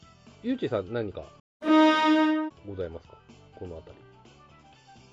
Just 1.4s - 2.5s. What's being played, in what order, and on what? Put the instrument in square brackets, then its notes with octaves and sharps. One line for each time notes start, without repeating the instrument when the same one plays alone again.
[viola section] D#4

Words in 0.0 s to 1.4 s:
ゆうちさん何か